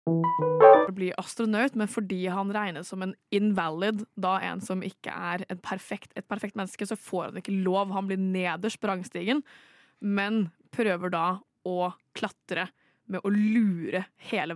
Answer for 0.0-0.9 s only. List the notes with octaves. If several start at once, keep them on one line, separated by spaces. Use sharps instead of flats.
E3
B5
D#3 B4
A4 C5 C#5 D#5 G5
D#4 B4 D5 D6 A6